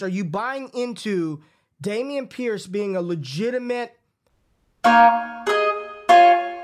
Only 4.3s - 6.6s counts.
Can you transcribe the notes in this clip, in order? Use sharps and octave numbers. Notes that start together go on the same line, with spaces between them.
A#3 D#4 C#5 G#5
G#4 D#5 G#5
F4 C#5 G#5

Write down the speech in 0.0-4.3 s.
Are you buying into Dameon Pierce being a legitimate